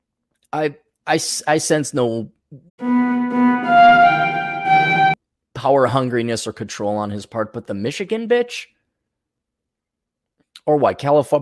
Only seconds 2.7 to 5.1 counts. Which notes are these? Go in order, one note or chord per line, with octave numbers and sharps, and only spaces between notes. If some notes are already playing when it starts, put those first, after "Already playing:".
B3
B3
F5
G5
G5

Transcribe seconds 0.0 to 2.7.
I I, I sense no